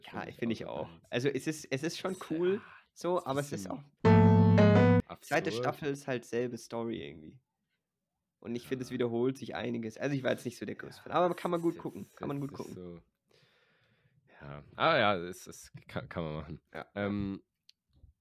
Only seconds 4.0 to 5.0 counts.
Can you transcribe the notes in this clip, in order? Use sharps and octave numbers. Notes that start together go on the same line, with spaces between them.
G#2 F3 A3 A#3
G#3
B3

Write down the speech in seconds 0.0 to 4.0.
Ja, finde ich Outer auch. Banks. Also es ist, es ist schon cool, ja, so, aber es ist auch